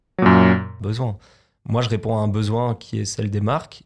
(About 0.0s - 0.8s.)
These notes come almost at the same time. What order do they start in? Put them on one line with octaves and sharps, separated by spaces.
F#3 A#2 F#2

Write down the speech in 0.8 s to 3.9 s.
besoin. Moi, je réponds à un besoin qui est celle des marques.